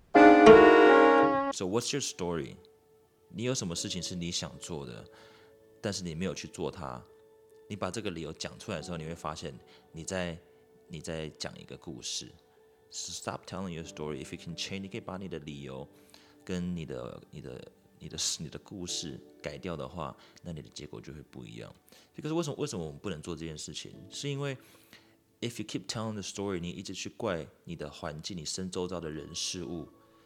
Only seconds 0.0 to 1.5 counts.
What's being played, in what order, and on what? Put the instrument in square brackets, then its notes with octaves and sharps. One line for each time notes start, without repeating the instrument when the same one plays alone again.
[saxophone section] B3 C4 D4 [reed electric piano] D#4 G#4 F5
[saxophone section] G#3 D4 A#4 [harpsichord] A3 [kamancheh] E4 F#4
[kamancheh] C#4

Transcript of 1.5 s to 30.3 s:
So what's your story？你有什么事情是你想做的，但是你没有去做它？你把这个理由讲出来的时候，你会发现你在你在讲一个故事。Stop telling your story. If you can change，你可以把你的理由 跟你的你的你的你的故事改掉的话，那你的结果就会不一样。可是为什么为什么我们不能做这件事情？是因为 If you keep telling the story，你一直去怪你的环境、你身周遭的人事物，